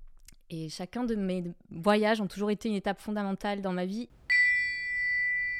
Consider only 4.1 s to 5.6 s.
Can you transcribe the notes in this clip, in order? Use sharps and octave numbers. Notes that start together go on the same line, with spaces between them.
B6 D7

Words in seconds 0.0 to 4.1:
et chacun de mes voyages ont toujours été une étape fondamentale dans ma vie.